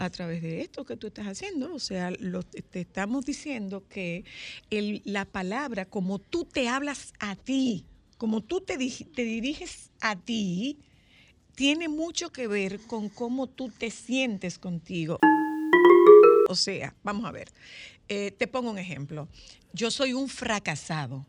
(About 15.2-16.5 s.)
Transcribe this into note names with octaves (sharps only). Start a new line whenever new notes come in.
D#4
F4
F4
G4
G#4
A#4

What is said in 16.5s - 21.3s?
O sea, vamos a ver, eh, te pongo un ejemplo. Yo soy un fracasado.